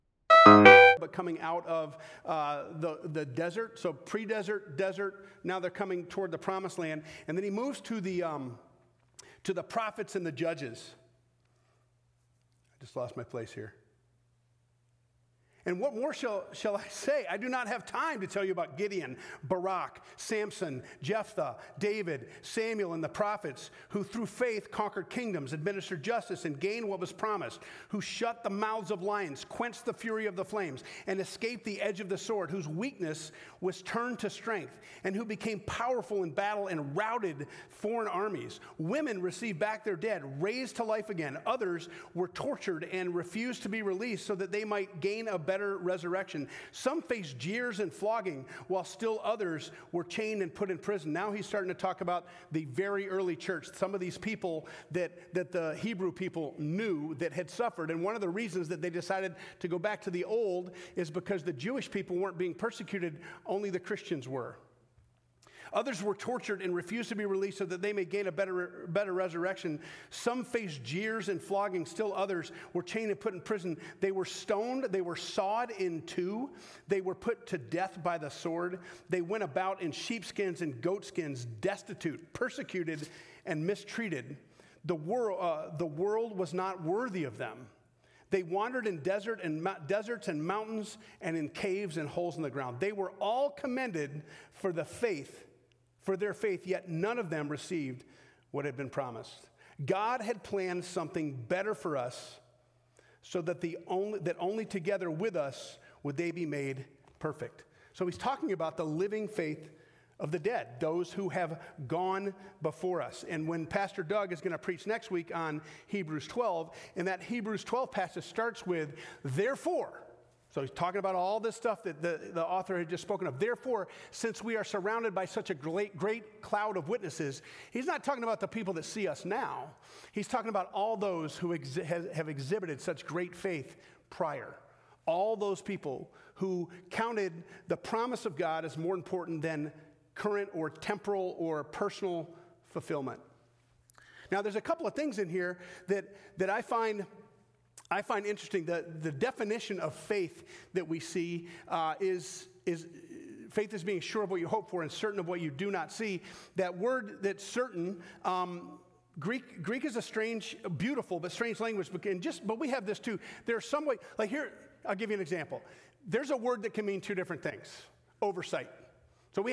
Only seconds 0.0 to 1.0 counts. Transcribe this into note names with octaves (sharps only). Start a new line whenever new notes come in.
E5
G#2 D#6
B4 G5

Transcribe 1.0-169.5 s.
but coming out of uh, the, the desert. So pre desert, desert, now they're coming toward the promised land. And then he moves to the, um, to the prophets and the judges. I just lost my place here. And what more shall, shall I say? I do not have time to tell you about Gideon, Barak, Samson, Jephthah, David, Samuel, and the prophets, who through faith conquered kingdoms, administered justice, and gained what was promised, who shut the mouths of lions, quenched the fury of the flames, and escaped the edge of the sword, whose weakness was turned to strength, and who became powerful in battle and routed foreign armies. Women received back their dead, raised to life again. Others were tortured and refused to be released so that they might gain a better better resurrection. Some faced jeers and flogging, while still others were chained and put in prison. Now he's starting to talk about the very early church, some of these people that, that the Hebrew people knew that had suffered. And one of the reasons that they decided to go back to the old is because the Jewish people weren't being persecuted, only the Christians were. Others were tortured and refused to be released so that they may gain a better, better resurrection. Some faced jeers and flogging. Still others were chained and put in prison. They were stoned. They were sawed in two. They were put to death by the sword. They went about in sheepskins and goatskins, destitute, persecuted, and mistreated. The, wor- uh, the world was not worthy of them. They wandered in desert and deserts and mountains and in caves and holes in the ground. They were all commended for the faith for their faith, yet none of them received what had been promised. God had planned something better for us so that, the only, that only together with us would they be made perfect. So he's talking about the living faith of the dead, those who have gone before us. And when Pastor Doug is going to preach next week on Hebrews 12, and that Hebrews 12 passage starts with, therefore, so he's talking about all this stuff that the, the author had just spoken of. Therefore, since we are surrounded by such a great, great cloud of witnesses, he's not talking about the people that see us now. He's talking about all those who exi- have exhibited such great faith prior. All those people who counted the promise of God as more important than current or temporal or personal fulfillment. Now, there's a couple of things in here that, that I find I find interesting that the definition of faith that we see uh, is, is faith is being sure of what you hope for and certain of what you do not see. That word that's certain, um, Greek, Greek is a strange, beautiful, but strange language. And just, but we have this too. There's some way, like here, I'll give you an example. There's a word that can mean two different things oversight. So we